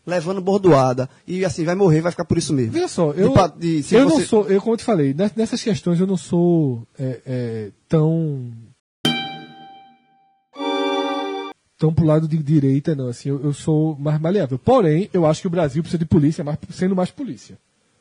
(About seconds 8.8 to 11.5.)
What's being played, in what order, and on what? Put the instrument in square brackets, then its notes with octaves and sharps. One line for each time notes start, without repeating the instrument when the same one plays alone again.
[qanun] G5
[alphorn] C#4 [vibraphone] D4 A#5 [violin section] G4 A#4 D6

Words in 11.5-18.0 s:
tão pro lado de direita, não. Assim, eu, eu sou mais maleável. Porém, eu acho que o Brasil precisa de polícia, mais, sendo mais polícia.